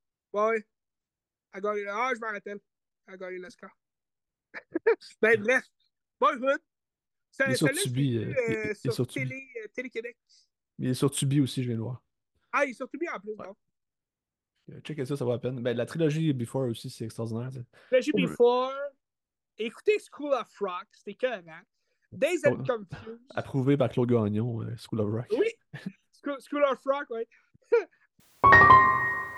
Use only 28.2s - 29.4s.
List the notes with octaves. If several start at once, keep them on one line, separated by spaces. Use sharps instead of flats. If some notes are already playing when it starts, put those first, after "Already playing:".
C#6
A#6
D6
C6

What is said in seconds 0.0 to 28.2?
Ouais. Elle a gagné. Ah, je m'en rappelle. Elle a gagné l'Oscar. ben, bref. Écoute. Ça, Il est sur Tubi, euh, il- euh, sur sur Tubi. Télé, euh, Télé-Québec. Il est sur Tubi aussi, je viens de voir. Ah, il est sur Tubi en plus, Ouais. non? Euh, Checkez ça, ça vaut la peine. Ben, la trilogie Before aussi, c'est extraordinaire. Oh, je- Before. Écoutez School of Rock, c'était écœurant. Days and Oh. Confused. Approuvé par Claude Gagnon, euh, School of Rock. Oui, School, School of Rock, oui.